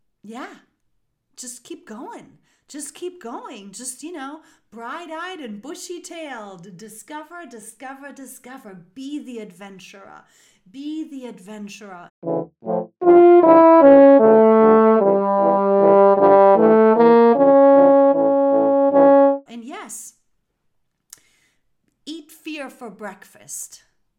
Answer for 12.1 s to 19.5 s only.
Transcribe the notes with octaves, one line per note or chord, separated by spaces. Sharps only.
D2 C#3 E3
A2 F3
G2 F3 F4
G2 D3 F3 E4
F2 E3 C#4
D2 C#3 E3 A3
G2 D3 F3
F2 E3 G3
E2 E3
A2 E3
G2 D3 F3 G3
G2 E3 A3
E2 E3 A#3
F2 D3 F3 C#4
D2 D3 F3
A2 E3 C#4
A2 E3
G2 E3 C#4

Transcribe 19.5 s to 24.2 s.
And yes, eat fear for breakfast,